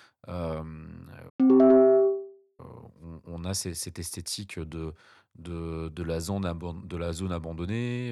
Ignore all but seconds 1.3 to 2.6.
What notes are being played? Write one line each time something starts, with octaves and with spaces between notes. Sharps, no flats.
C4
G4
E5
G4